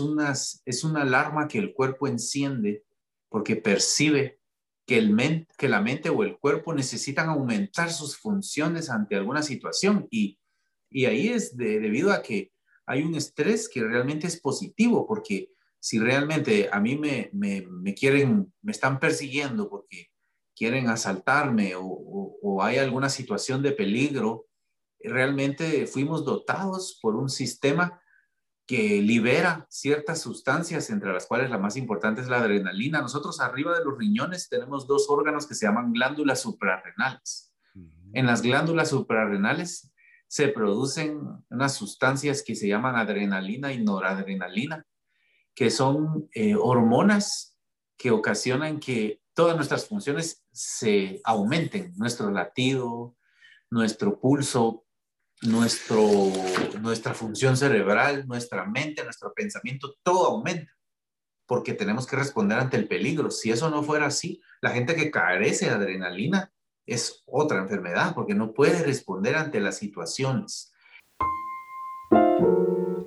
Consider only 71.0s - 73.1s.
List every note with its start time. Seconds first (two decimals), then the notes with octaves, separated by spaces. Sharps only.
71.20 C6
72.11 D#4 F4 C5 E5 F5
72.39 F3 F#3 A4 A#4